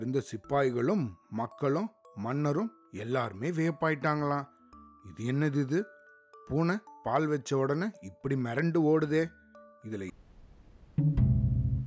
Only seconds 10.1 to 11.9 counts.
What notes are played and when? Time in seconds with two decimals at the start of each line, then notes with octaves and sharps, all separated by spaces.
10.98 D3 D#3 C#4
11.17 E1 A#1 F#2 C3 G#3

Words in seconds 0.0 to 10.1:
இருந்த சிப்பாய்களும் மக்களும் மன்னரும் எல்லாருமே வியப்பாயிட்டாங்களாம். இது என்னது இது? பூனை பால் வச்ச உடனே இப்படி மிரண்டு ஓடுதே. இதில்